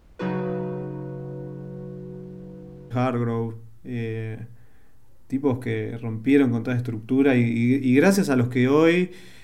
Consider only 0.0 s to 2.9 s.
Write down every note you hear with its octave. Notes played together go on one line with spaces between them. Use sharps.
C#3 F#3 D#4 F#4 B4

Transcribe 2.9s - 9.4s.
Hargrove. tipos que rompieron con toda estructura y gracias a los que hoy